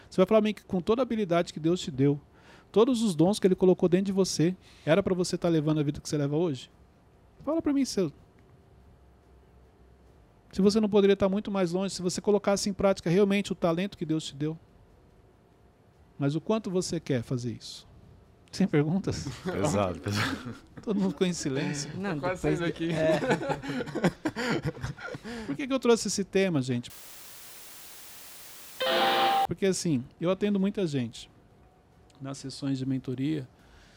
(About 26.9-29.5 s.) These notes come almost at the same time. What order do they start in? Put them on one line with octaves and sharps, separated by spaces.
C5 E5 F4 A#4 G5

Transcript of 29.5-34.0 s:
Porque assim, eu atendo muita gente nas sessões de mentoria